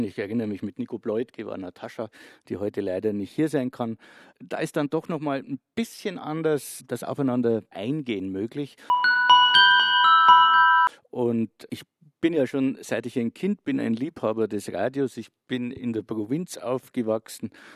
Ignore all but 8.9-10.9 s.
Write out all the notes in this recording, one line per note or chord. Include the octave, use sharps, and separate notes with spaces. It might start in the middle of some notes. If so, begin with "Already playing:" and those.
Already playing: B5
F#6
B5
G6 G7
B5
E6
B5
G6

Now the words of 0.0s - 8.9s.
Ich erinnere mich mit Nico Bleutke war Natascha, die heute leider nicht hier sein kann. Da ist dann doch noch mal ein bisschen anders das Aufeinander eingehen möglich.